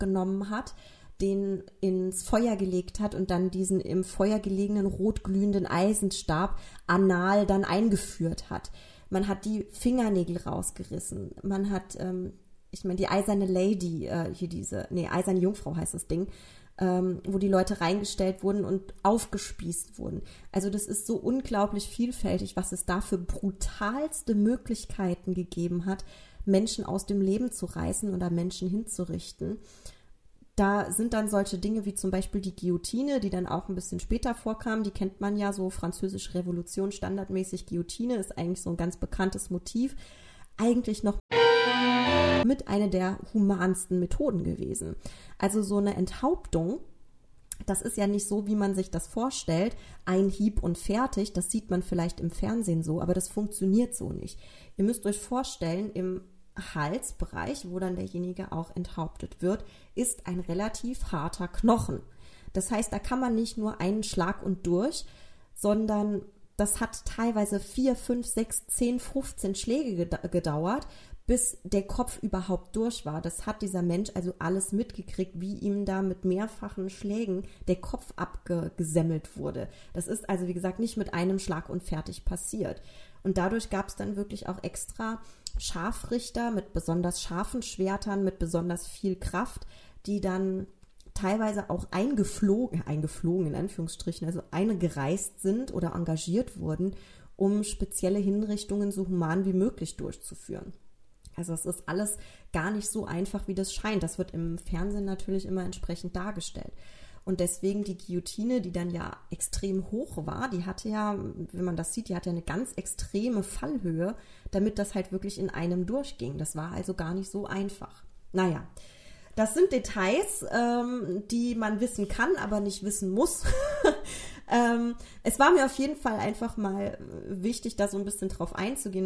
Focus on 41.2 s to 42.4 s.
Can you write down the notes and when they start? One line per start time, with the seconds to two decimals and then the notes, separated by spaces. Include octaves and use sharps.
41.32 C3 A#4 B4 G5 B5
41.65 B3
42.05 F2 D5 A5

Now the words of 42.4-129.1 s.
mit einer der humansten Methoden gewesen. Also so eine Enthauptung, das ist ja nicht so, wie man sich das vorstellt. Ein Hieb und fertig. Das sieht man vielleicht im Fernsehen so, aber das funktioniert so nicht. Ihr müsst euch vorstellen, im Halsbereich, wo dann derjenige auch enthauptet wird, ist ein relativ harter Knochen. Das heißt, da kann man nicht nur einen Schlag und durch, sondern das hat teilweise vier, fünf, sechs, zehn, 15 Schläge gedauert, bis der Kopf überhaupt durch war. Das hat dieser Mensch also alles mitgekriegt, wie ihm da mit mehrfachen Schlägen der Kopf abgesemmelt wurde. Das ist also, wie gesagt, nicht mit einem Schlag und fertig passiert. Und dadurch gab es dann wirklich auch extra Scharfrichter mit besonders scharfen Schwertern, mit besonders viel Kraft, die dann teilweise auch eingeflogen, eingeflogen in Anführungsstrichen, also eingereist sind oder engagiert wurden, um spezielle Hinrichtungen so human wie möglich durchzuführen. Also es ist alles gar nicht so einfach, wie das scheint. Das wird im Fernsehen natürlich immer entsprechend dargestellt. Und deswegen die Guillotine, die dann ja extrem hoch war, die hatte ja, wenn man das sieht, die hatte ja eine ganz extreme Fallhöhe, damit das halt wirklich in einem durchging. Das war also gar nicht so einfach. Naja, das sind Details, ähm, die man wissen kann, aber nicht wissen muss. ähm, es war mir auf jeden Fall einfach mal wichtig, da so ein bisschen drauf einzugehen,